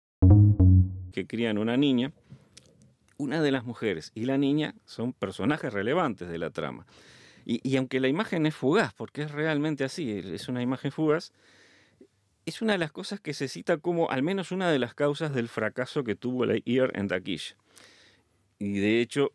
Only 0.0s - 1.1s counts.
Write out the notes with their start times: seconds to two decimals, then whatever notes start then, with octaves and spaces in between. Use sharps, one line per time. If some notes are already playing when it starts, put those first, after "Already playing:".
0.22 F#2
0.30 G#2
0.60 F#2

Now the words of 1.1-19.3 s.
que crían una niña. Una de las mujeres y la niña son personajes relevantes de la trama. Y, aunque la imagen es fugaz, porque es realmente así, es una imagen fugaz, es una de las cosas que se cita como al menos una de las causas del fracaso que tuvo la IR en Takish. Y de hecho